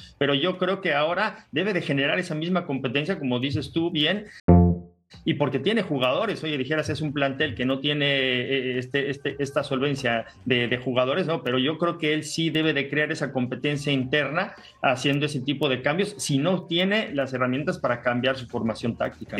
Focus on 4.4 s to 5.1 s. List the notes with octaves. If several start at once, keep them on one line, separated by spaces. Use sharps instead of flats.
F2 F3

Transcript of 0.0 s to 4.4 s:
Pero yo creo que ahora debe de generar esa misma competencia, como dices tú bien,